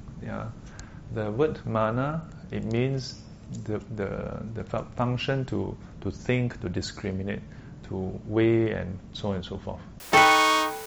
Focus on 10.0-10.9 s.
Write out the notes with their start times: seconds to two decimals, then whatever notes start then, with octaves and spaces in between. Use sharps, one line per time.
10.13 D#4 A4 B4 G5 C#6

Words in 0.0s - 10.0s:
yeah the word mana it means the the the function to to think to discriminate to weigh and so on and so forth